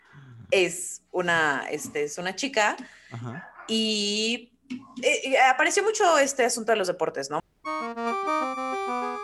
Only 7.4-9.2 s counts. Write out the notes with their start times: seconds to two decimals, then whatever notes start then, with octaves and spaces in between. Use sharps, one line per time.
7.65 D#4 C#6
7.81 A#3
7.96 A#3
8.06 G4 D6
8.26 D#4 D6
8.41 C4
8.57 C4
8.72 G4
8.87 B3
9.02 G#4